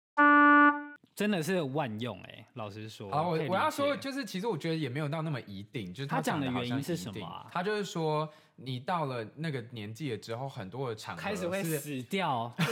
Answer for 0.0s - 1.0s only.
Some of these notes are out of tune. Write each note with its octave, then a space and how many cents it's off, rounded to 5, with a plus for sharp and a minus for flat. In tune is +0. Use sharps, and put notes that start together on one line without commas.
D4 -10